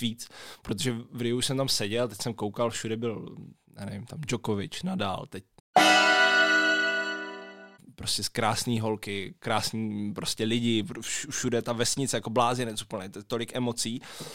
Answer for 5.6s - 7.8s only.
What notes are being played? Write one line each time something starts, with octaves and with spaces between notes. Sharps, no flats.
G3 B3 D#4 E5 F#5 F#6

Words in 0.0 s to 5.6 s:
víc. Protože v Riu jsem tam seděl, teď jsem koukal, všude byl, nevím, tam Djokovic, Nadal, teď